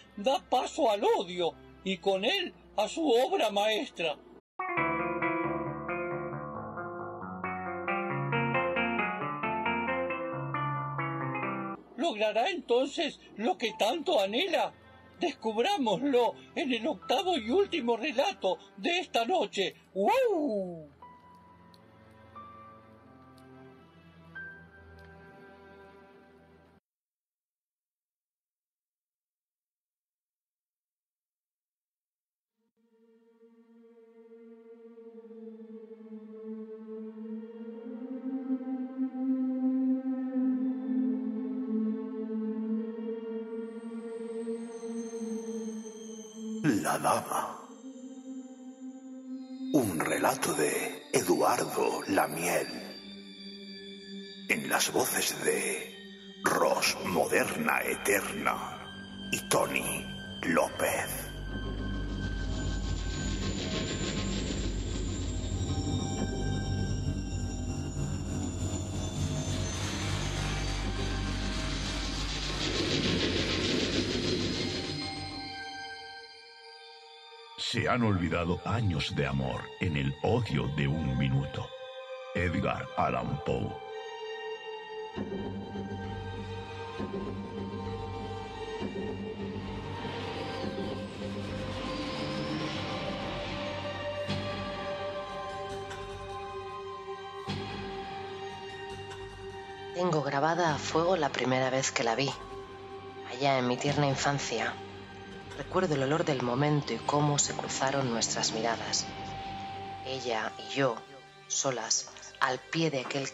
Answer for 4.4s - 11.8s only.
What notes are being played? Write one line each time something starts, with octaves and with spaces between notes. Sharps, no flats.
F#4
F4
D2 E3 E4
F3
E3 F3 E4
D2
D2
F3
D2
D2
G#1
F3
G#1
F#2
F#2 F#3 F#4
F3
F3 G3 G4
C#3
F2 A#3 A#4
F2 C4 C5
F2 A#3 A#4
F#3 G#3 G#4
D3
F2 A3 A4
F2 A#3 A#4
F2 C4 C5
E3 C4 C5
C#2
C#2 D4 D5
C#2
E3 C#4 C#5
C3
G#4
E3 G3 G4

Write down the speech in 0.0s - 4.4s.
da paso al odio, y con él a su obra maestra.